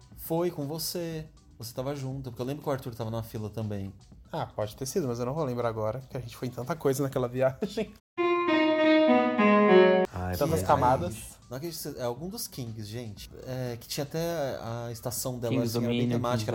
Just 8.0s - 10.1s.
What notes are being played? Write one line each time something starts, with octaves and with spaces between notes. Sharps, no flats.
F4
D#4
D#4
B3
G#3
F#3